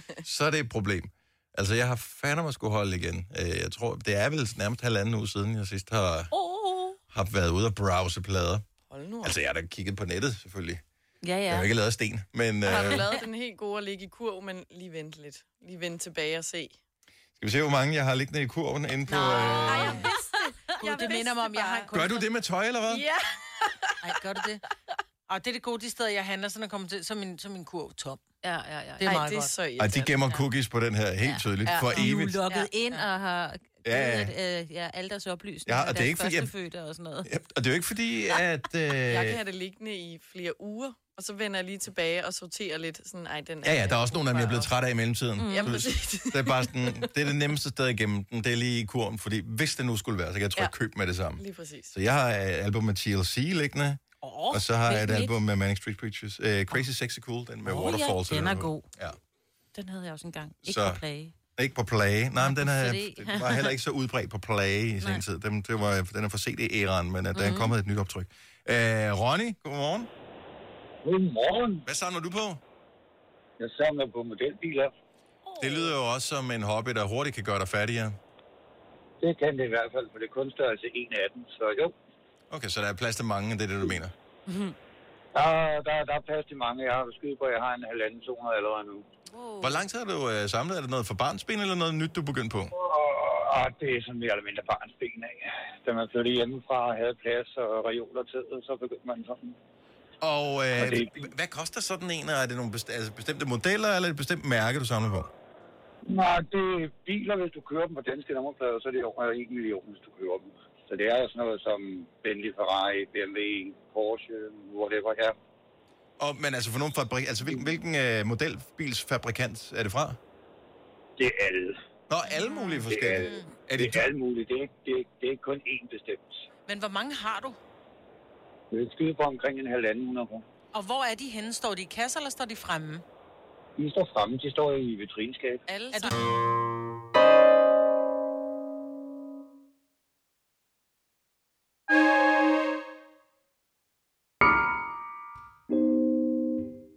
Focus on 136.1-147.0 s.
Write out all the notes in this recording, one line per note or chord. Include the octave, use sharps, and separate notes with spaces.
A#2
C#4 C5 D5 D#5 B5
D#4 C5 C#5 G#5
A#5 B5 D6 D#6 F6 C#7
B3 D#4 G4 C5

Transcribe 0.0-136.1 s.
så er det et problem. Altså, jeg har fandme skulle holde igen. Øh, jeg tror, det er vel nærmest halvanden uge siden, jeg sidst har, Oh. har været ude og browse plader. Hold nu. Altså, jeg har da kigget på nettet, selvfølgelig. Ja, Jeg har ja. ikke lavet sten, men Har du øh, lavet den helt gode at ligge i kurv, men lige vente lidt. Lige vente tilbage og se. Skal vi se, hvor mange jeg har liggende i kurven inde på... Øh... jeg vidste det. Gud, det minder mig om, jeg har en Gør du det med tøj, eller hvad? Ja. Ej, gør du det? Og det er det gode, de steder, jeg handler, så, når jeg kommer til, så er min, så er min kurv tom. Ja, ja, ja. Det er Ej, meget det er godt. så Ej, de gemmer cookies på den her, helt tydeligt, Ja. for De er jo evigt. lukket ind og har Ja, givet ja. øh, ja, alle deres oplysninger. Ja, Ja, og det er ikke, fordi jeg- og sådan noget. Ja, og det er jo ikke fordi, at... Øh... Jeg kan have det liggende i flere uger, og så vender jeg lige tilbage og sorterer lidt. Sådan, ej, den Ja, ja, der er også nogle af dem, jeg er blevet træt af i mellemtiden. Ja, Så præcis. Det er bare sådan, det er det nemmeste sted at gemme den. Det er lige i kurven, fordi hvis det nu skulle være, så kan jeg trykke Ja. køb med det samme. Lige præcis. Så jeg har et album med TLC liggende, Oh, og så har jeg et album med Manic Street Preachers. Uh, Crazy Sexy Cool, den med Åh, Waterfalls. ja, den er noget. god. Ja. Den havde jeg også engang. Ikke Så- på plage. Ikke på play. Nej, men den er, var heller ikke så udbredt på play i sin tid. Den, det var, den er for CD-æraen, men uh, der Mhm. er kommet et nyt optryk. Uh, Ronny, godmorgen. Godmorgen. Hvad samler du på? Jeg samler på modelbiler. Det lyder jo også som en hobby, der hurtigt kan gøre dig fattigere. Det kan det i hvert fald, for det er kun størrelse 1 af dem. Så jo, Okay, så der er plads til mange, det er det, du mener. der, der, der er plads til mange. Jeg har skyde på, at jeg har en halvanden 200 allerede nu. Hvor lang tid har du øh, samlet? Er det noget for barnsben, eller noget nyt, du er begyndt på? Og, og det er sådan mere eller mindre barnsben af. Da man flyttede hjemmefra og havde plads og reoler til, så begyndte man sådan. Og øh, Og det hvad koster sådan en? Er det nogle best- altså bestemte modeller, eller er det et bestemt mærke, du samler på? Nej, det er biler, hvis du kører dem på danske nummerplader, så er det over 1 million, hvis du kører dem. Så det er sådan noget som Bentley, Ferrari, BMW, Porsche, whatever her. Og, men altså for nogle fabrik... Altså hvilken, hvilken øh, modelbilsfabrikant er det fra? Det er alle. Nå, alle mulige Det er, forskellige. Er det det er alle mulige. Det er, ikke- det, er, det er ikke kun én bestemt. Men hvor mange har du? Det er skyde på omkring en halvanden hundrede kroner. Og hvor er de henne? Står de i kasser, eller står de fremme? De står fremme. De står i vitrinskab. Alle Er du sammen.